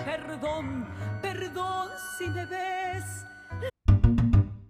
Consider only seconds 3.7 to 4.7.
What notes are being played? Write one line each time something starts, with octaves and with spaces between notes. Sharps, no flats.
G2
A#2
A#2
G2